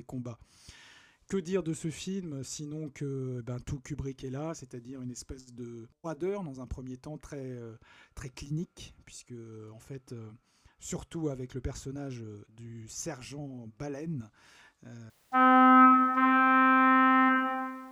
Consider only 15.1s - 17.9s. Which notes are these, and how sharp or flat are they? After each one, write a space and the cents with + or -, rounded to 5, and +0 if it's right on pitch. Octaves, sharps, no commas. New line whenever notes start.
C4 -30
C4 -5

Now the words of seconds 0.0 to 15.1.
combats. Que dire de ce film sinon que ben, tout Kubrick est là, c'est-à-dire une espèce de froideur dans un premier temps très, euh, très clinique, puisque en fait, euh, surtout avec le personnage euh, du sergent Baleine,